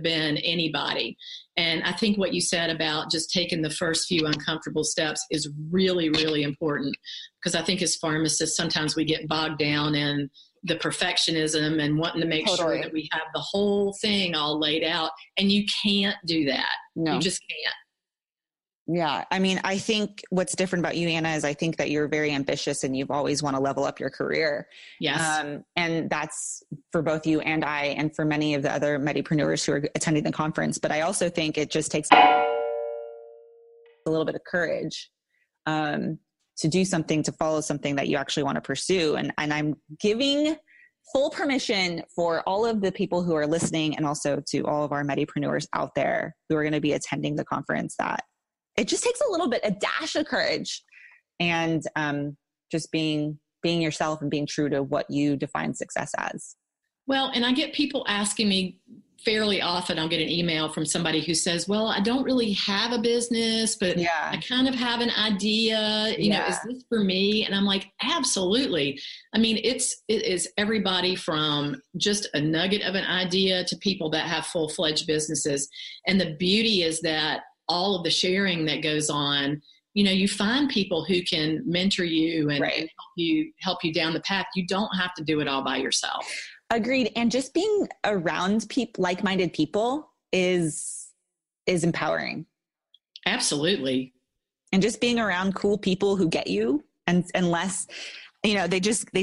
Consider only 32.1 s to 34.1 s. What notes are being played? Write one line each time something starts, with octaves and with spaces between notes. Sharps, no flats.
A#4 D5 F5 F#5 G#5 B5